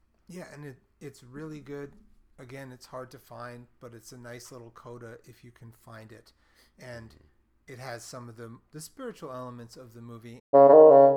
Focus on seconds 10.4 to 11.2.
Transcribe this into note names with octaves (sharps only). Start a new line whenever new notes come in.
C#3
C#3
D#3
C#3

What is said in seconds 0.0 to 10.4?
Yeah and it it's really good. Again it's hard to find but it's a nice little coda if you can find it. And mm-hmm. it has some of the the spiritual elements of the movie.